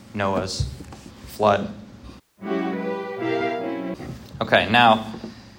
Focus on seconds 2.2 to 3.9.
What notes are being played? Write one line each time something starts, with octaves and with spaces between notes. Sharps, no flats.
F#3 G#3 C#4 E4 F#4 G4
G4 B4
B2 E4 G4 A#4 F5
F#3 C4 C#4 E4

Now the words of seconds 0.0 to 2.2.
Noah's flood.